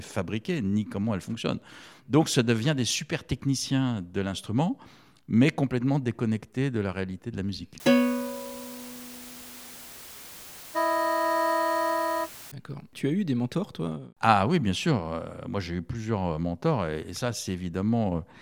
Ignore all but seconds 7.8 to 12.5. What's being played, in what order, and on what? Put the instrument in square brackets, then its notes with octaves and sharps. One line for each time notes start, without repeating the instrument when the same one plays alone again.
[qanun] B3 C#5 B5
[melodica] E4 D#5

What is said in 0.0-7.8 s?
fabriquée ni comment elle fonctionne. Donc ça devient des super techniciens de l'instrument mais complètement déconnecté de la réalité de la musique.